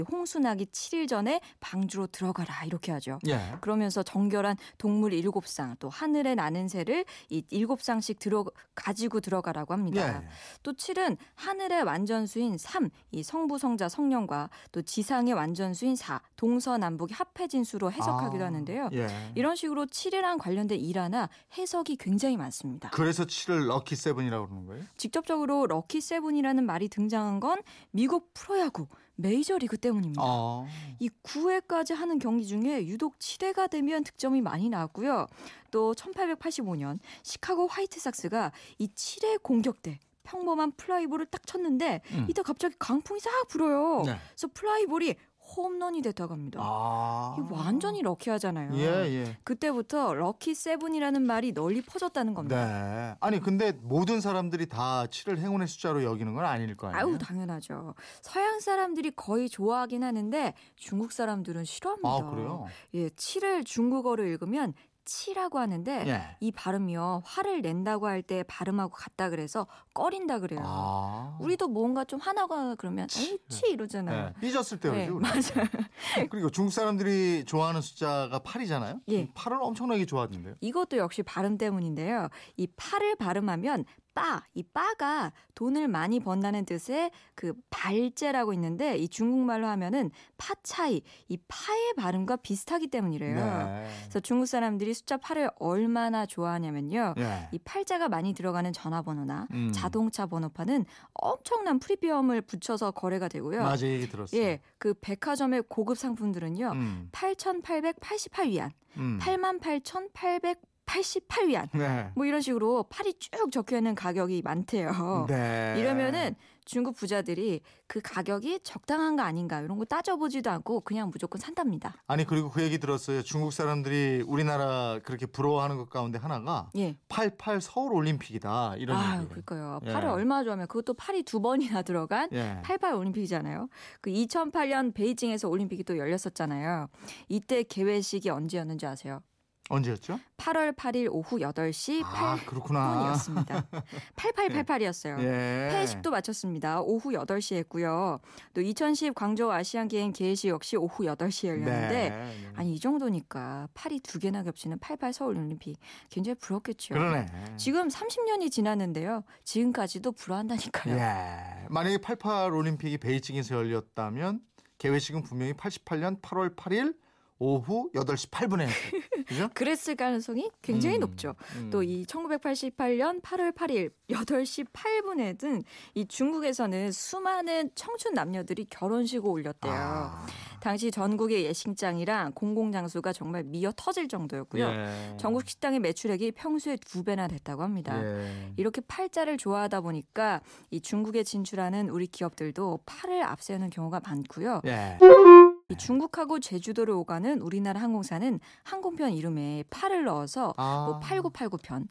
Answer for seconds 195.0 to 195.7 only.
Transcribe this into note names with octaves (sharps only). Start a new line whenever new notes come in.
F#4
C5
G4
F4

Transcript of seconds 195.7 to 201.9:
이 중국하고 제주도를 오가는 우리나라 항공사는 항공편 이름에 팔을 넣어서 아. 뭐 8989편,